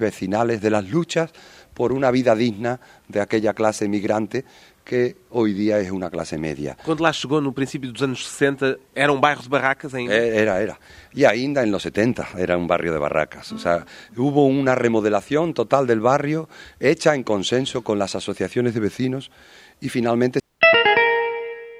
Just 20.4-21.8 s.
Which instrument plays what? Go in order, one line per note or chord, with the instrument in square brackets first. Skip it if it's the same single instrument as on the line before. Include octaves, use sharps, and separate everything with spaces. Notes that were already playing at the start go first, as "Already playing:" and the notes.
[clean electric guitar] E5
A#4
G#4
A#4